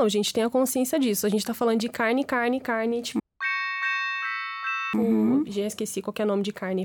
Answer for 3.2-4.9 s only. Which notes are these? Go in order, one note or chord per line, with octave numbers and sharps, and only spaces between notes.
C#6 G6 A#6 C#7 E7
C#6 G6 A#6 C#7 E7
E6 G6 B6 E7
E6 G6 B6 E7